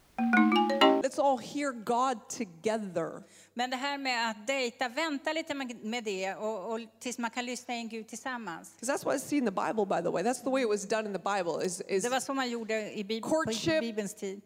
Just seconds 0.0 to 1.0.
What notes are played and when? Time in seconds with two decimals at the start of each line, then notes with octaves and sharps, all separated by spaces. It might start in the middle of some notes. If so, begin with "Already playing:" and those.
0.19 A#3
0.33 A3 D#4
0.52 F4 G#5
0.70 C#5
0.81 C#4 E4 G4 D#5 G5 C6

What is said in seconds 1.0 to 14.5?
Let's all hear God together. Men det här med att dejta, vänta lite med det och, och tills man kan lyssna in Gud tillsammans. Because that's what I see in the Bible, by the way. That's the way it was done in the Bible. Is, is Det var så man gjorde i Bib- på courtship, Bibelns tid.